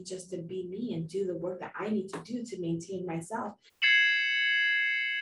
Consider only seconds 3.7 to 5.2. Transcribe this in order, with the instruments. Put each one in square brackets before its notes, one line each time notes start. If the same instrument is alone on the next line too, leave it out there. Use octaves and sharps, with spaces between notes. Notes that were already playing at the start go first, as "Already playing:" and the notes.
[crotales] G#6 A6 C7 C#7 E7 F#7